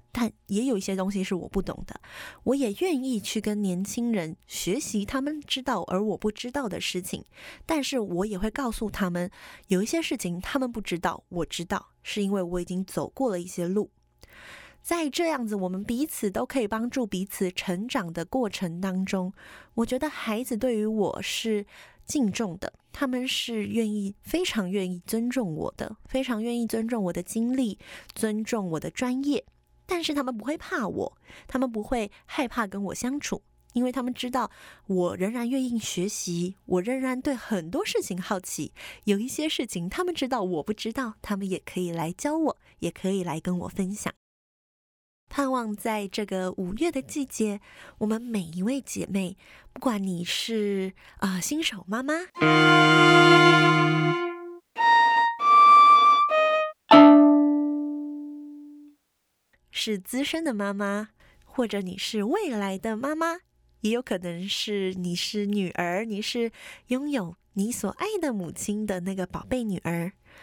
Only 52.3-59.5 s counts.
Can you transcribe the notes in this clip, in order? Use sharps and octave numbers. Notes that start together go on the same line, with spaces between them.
D#3 F4 F5 F#5 C6
A#5
D6
D#5
D4 E5 A5